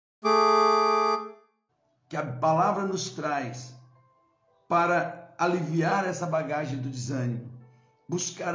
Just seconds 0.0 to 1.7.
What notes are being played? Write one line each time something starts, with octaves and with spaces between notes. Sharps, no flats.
A3 G#4 D6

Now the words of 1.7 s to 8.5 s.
que a palavra nos traz para aliviar essa bagagem do desânimo, buscar